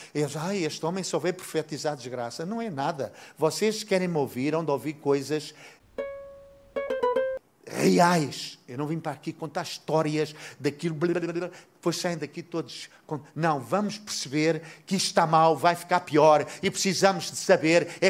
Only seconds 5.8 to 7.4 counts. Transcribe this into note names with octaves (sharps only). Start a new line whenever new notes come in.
C#5
C#5
C5
B4
C5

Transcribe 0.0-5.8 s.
Eles, ai, este homem só veio profetizar desgraça. Não é nada. Vocês querem me ouvir, onde ouvir coisas